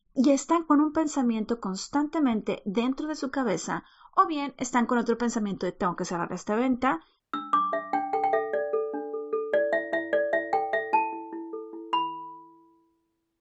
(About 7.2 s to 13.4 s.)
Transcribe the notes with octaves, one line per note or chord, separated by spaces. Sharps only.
D4 E6
D4 D6
D4 E5
D4 G5
A4 G5
G5
A4 E5
A4 D5
A4
D4
A4
A4
E4 D5
E4 E5
E4 E5
A4 D5
E4 E5
A4 G5
A4 E5
E4 A5
E4
E4
A4
E4
E4 B5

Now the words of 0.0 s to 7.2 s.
y están con un pensamiento constantemente dentro de su cabeza, o bien están con otro pensamiento de tengo que cerrar esta venta,